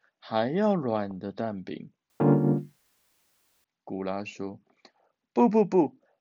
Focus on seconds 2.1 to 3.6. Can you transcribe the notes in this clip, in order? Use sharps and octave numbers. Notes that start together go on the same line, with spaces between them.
D3 G3 A#3 C#4 F4